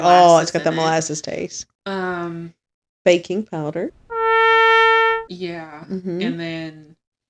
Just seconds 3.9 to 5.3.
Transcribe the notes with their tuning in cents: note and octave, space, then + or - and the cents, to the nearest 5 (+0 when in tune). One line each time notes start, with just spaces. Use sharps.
A4 +45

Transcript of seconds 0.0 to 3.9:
Oh, it's got the in it. molasses taste. Um, Baking powder.